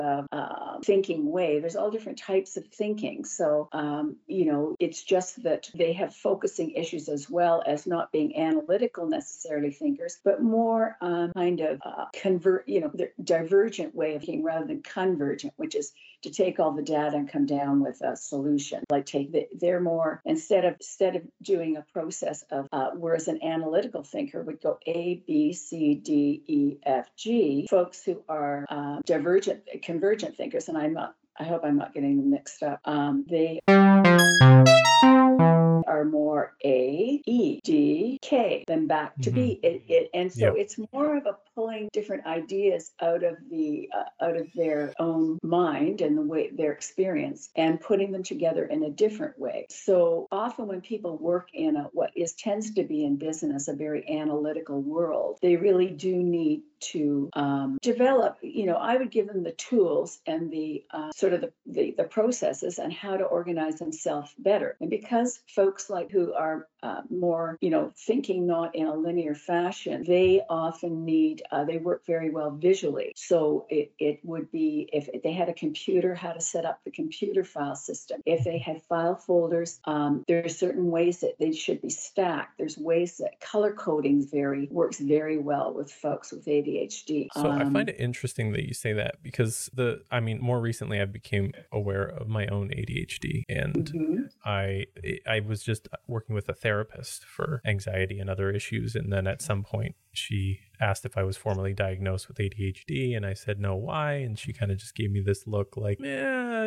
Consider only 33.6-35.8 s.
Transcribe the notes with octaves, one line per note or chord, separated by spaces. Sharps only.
G3
F3
G#6
C3
E5
A#5
C4
E3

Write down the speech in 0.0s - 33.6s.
of uh, thinking way. There's all different types of thinking. So, um, you know, it's just that they have focusing issues as well as not being analytical necessarily thinkers, but more um, kind of uh, convert, you know, divergent way of thinking rather than convergent, which is to take all the data and come down with a solution. Like take the, they're more instead of instead of doing a process of uh, whereas an analytical thinker would go A B C D E F G. Folks who are uh, divergent convergent thinkers, and I'm not I hope I'm not getting them mixed up. Um, they